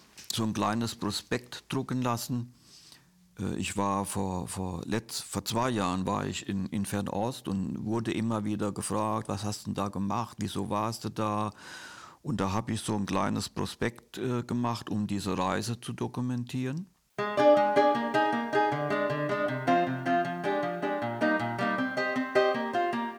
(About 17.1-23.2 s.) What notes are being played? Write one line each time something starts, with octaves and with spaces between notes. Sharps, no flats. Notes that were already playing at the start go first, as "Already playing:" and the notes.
G#3
D4 G#4 D5
G#3
D4 G#4 D5
A#3
D#4 G#4
A#3
D#4 G#4
D3
G#3 D4
D3
G#3 D4
C3
F3 C4 F4 C5
C3
F3 C4 F4 C5
F3
G#3 D4 G4
F3
G#3 D4 G4
A#2
G3 A#3 D#4
A#2
G3 A#3 D#4
C4
G4 C5 D#5
C4
G4 C5 D#5
A#3
F4 C5
A#3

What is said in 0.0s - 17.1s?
so ein kleines Prospekt drucken lassen. Äh, ich war vor, vor, letzt, vor zwei Jahren war ich in, in Fernost und wurde immer wieder gefragt, was hast du denn da gemacht, wieso warst du da? Und da habe ich so ein kleines Prospekt äh, gemacht, um diese Reise zu dokumentieren,